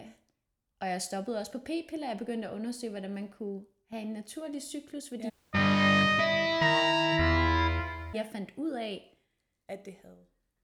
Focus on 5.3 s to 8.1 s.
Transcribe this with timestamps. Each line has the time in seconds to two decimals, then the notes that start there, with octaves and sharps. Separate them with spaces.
5.55 G2 D3 G3 D#5
6.19 E4
6.61 D#3 A#5
7.19 E2 F4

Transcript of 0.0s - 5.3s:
Øh, og jeg stoppede også på p-piller. Jeg begyndte at undersøge, hvordan man kunne have en naturlig cyklus, fordi ja.